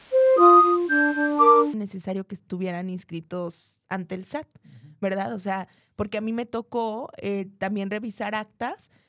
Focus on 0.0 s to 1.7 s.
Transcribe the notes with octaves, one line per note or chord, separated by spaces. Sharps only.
C5
F4 D#6
F4
D4 G6
D4
A#4 D6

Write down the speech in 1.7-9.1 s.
necesario que estuvieran inscritos ante el SAT, ¿verdad? O sea, porque a mí me tocó eh, también revisar actas